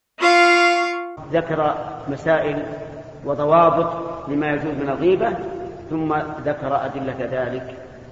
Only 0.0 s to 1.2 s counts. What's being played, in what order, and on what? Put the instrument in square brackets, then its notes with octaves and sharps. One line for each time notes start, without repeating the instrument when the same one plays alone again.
[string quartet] F4 F5 C#6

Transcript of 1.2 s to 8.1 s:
ذكر مسائل وضوابط لما يجوز من الغيبة ثم ذكر أدلة ذلك.